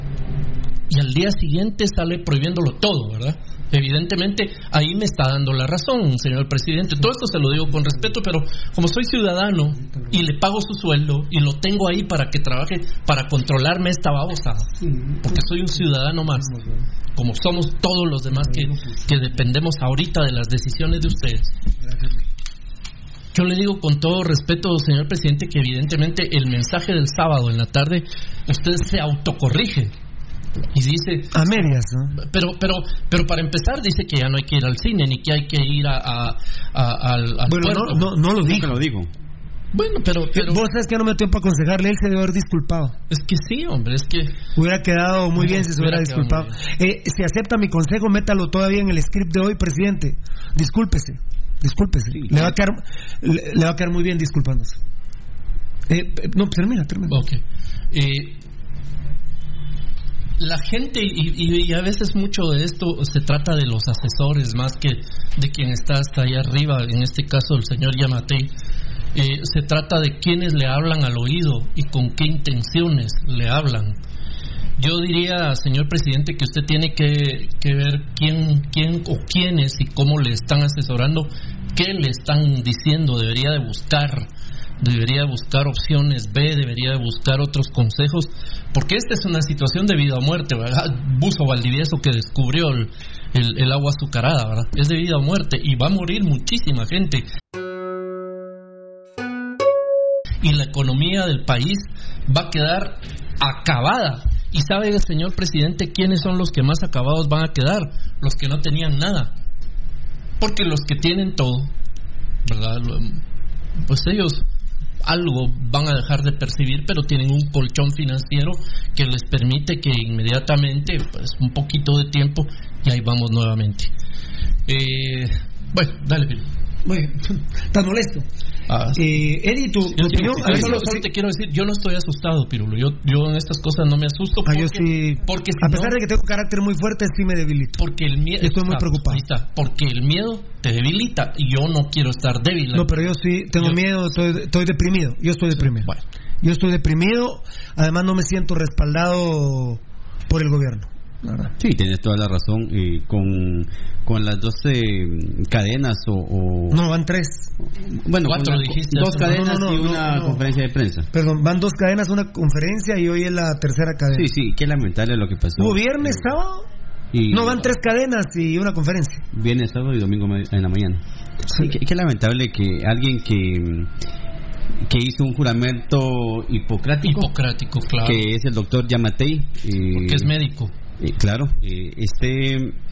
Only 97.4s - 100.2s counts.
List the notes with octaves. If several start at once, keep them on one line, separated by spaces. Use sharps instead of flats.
F#3
B3
C#5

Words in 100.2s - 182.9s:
y la economía del país va a quedar acabada. ¿Y sabe, señor presidente, quiénes son los que más acabados van a quedar? Los que no tenían nada. Porque los que tienen todo, ¿verdad? Pues ellos algo van a dejar de percibir, pero tienen un colchón financiero que les permite que inmediatamente, pues un poquito de tiempo, y ahí vamos nuevamente. Eh, bueno, dale, Pilo. Bueno, estás molesto. Ah, Eh, Eddie, tu, tu opinión. A ver, solo, te quiero decir, yo no estoy asustado, Pirulo. Yo, yo en estas cosas no me asusto. Ah, Porque, yo sí. porque si a pesar no- de que tengo carácter muy fuerte, sí me debilito. porque el miedo. Estoy muy Ah, preocupado. está, porque el miedo te debilita y yo no quiero estar débil. No, pero yo sí tengo Yo- miedo, estoy, estoy deprimido. Yo estoy deprimido. Bueno. Yo estoy deprimido. Además, no me siento respaldado por el gobierno. Verdad. Sí, tienes toda la razón. eh, con, con las 12 cadenas o. o- No, van tres. bueno, Cuatro dijiste dos cadenas No, no, no, y una no. conferencia de prensa. Perdón, van dos cadenas, una conferencia y hoy es la tercera cadena. Sí, sí, qué lamentable lo que pasó. ¿Hubo viernes, sábado? Y- No, van tres cadenas y una conferencia. Viernes, sábado y domingo en la mañana. Sí, qué, qué lamentable que alguien que, mm, que hizo un juramento hipocrático, Hipocrático, claro. que es el doctor Yamatei, eh, que es médico. Eh, claro, eh, este,